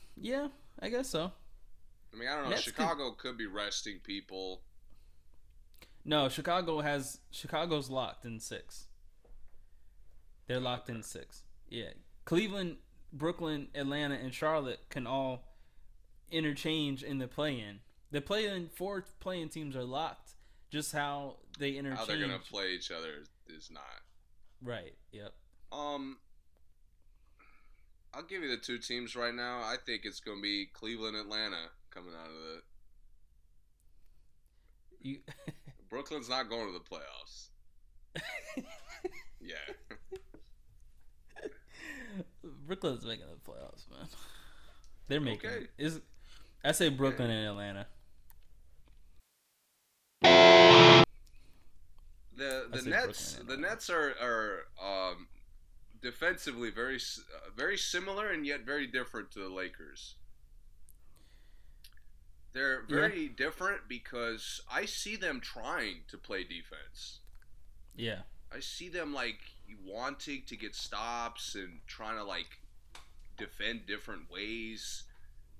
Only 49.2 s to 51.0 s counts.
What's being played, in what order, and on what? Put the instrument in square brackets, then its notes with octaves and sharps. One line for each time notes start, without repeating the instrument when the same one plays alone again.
[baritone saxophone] F2 [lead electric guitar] F#4 E5
[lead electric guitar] C3 E3